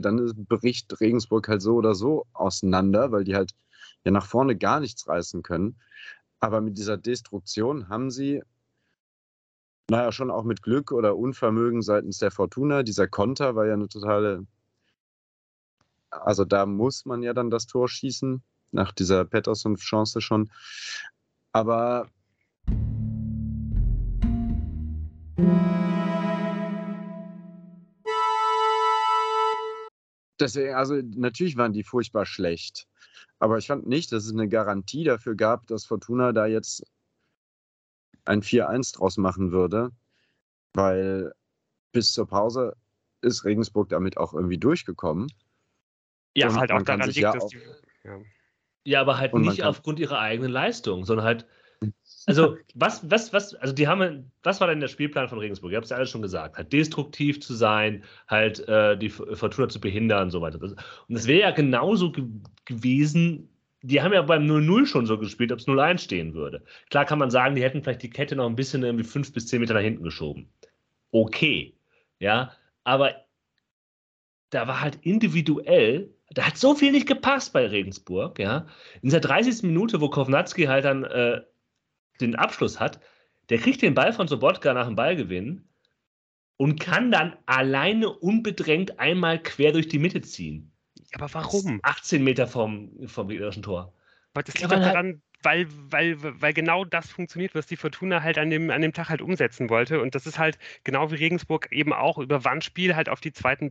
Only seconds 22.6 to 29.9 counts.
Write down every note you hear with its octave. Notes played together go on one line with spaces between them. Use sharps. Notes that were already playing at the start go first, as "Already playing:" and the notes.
D2 A2
F1 A#1
A1 A#3
D#2
F3 G3 G#3 E4
A4 B5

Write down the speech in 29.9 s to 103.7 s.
deswegen, also natürlich waren die furchtbar schlecht. Aber ich fand nicht, dass es eine Garantie dafür gab, dass Fortuna da jetzt ein 4-1 draus machen würde, weil bis zur Pause ist Regensburg damit auch irgendwie durchgekommen. Ja, Und halt auch daran liegt, ja dass die. Ja. ja, aber halt nicht aufgrund ihrer eigenen Leistung, sondern halt also, was, was, was, also die haben, was war denn der Spielplan von Regensburg? Ihr habt es ja alles schon gesagt, halt destruktiv zu sein, halt äh, die Fortuna zu behindern und so weiter. Und es wäre ja genauso ge gewesen, die haben ja beim 0-0 schon so gespielt, ob es 0-1 stehen würde. Klar kann man sagen, die hätten vielleicht die Kette noch ein bisschen irgendwie fünf bis zehn Meter nach hinten geschoben. Okay, ja, aber da war halt individuell, da hat so viel nicht gepasst bei Regensburg, ja. In dieser 30. Minute, wo Kovnatski halt dann äh, den Abschluss hat, der kriegt den Ball von Sobotka nach dem Ballgewinn und kann dann alleine unbedrängt einmal quer durch die Mitte ziehen. Aber warum? 18 Meter vom, vom gegnerischen Tor. Weil das liegt ja, daran, halt weil, weil, weil genau das funktioniert, was die Fortuna halt an dem, an dem Tag halt umsetzen wollte. Und das ist halt genau wie Regensburg eben auch über Wandspiel halt auf die zweiten